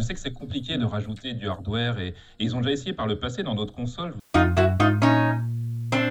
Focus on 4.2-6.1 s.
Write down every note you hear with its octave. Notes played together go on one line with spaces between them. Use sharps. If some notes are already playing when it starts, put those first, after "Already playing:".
F2 D#4 F4
F#2 E4 F#4
G#2 D#4 F4
A#2 C#4 D#4
C4 D4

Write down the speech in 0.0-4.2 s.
je sais que c'est compliqué de rajouter du hardware et, et ils ont déjà essayé par le passé dans d'autres consoles.